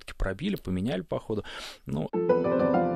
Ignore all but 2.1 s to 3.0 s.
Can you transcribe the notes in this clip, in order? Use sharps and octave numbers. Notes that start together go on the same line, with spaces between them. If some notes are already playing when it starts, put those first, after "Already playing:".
F3 A4
E2 B4
C3 D5
C5
E2 D5
F3 F5